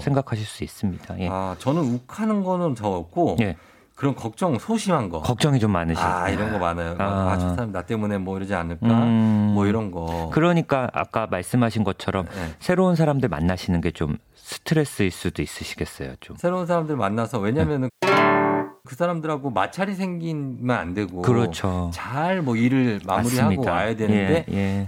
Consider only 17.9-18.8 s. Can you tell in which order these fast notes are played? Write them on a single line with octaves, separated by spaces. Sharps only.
F#3 G3 D3 A2